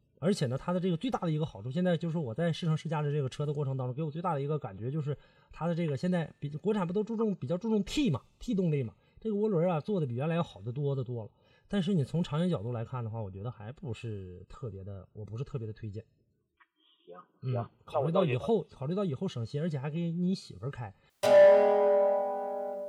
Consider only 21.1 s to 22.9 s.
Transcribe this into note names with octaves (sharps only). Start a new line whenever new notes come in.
G3 G#3 B3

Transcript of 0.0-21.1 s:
而且呢，它的这个最大的一个好处，现在就是我在试乘试驾的这个车的过程当中，给我最大的一个感觉就是 它的这个现在比国产不都注重比较注重 T 嘛，T 动力嘛，这个涡轮啊做的比原来要好的多的多了。但是你从长远角度来看的话，我觉得还不是特别的，我不是特别的推荐。行嗯行，，考虑到以后，考虑到以后省心，而且还给你媳妇儿开。